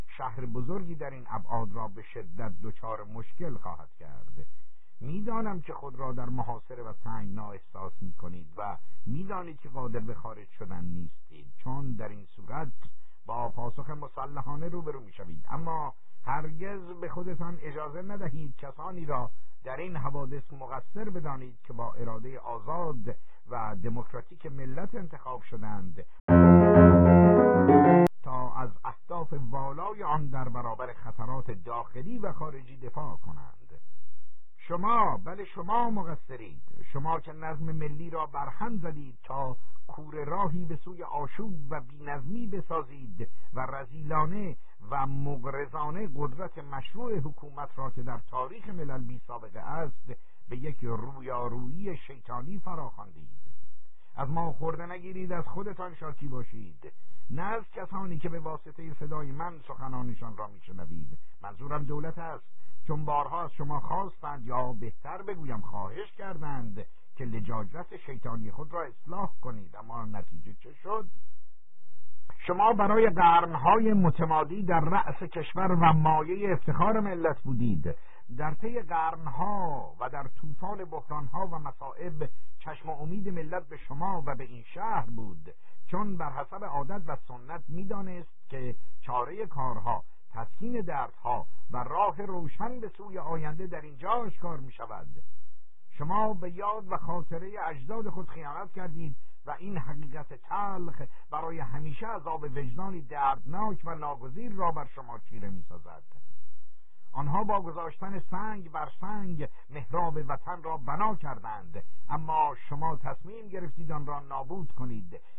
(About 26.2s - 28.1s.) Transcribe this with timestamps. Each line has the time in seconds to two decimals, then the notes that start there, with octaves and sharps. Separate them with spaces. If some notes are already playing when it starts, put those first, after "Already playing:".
26.28 F2
26.43 F3
26.60 G#3
26.74 F2
26.90 F2
27.05 F3
27.22 G#3
27.37 B3
27.53 F#2
27.68 D3
27.84 F3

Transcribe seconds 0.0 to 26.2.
شهر بزرگی در این ابعاد را به شدت دچار مشکل خواهد کرد. می‌دانم که خود را در محاصره و تنگنا احساس می کنید و می‌دانید که قادر به خارج شدن نیستید چون در این صورت با پاسخ مسلحانه روبرو می‌شوید. اما هرگز به خودتان اجازه ندهید کسانی را در این حوادث مقصر بدانید که با اراده آزاد و دموکراتیک ملت انتخاب شدند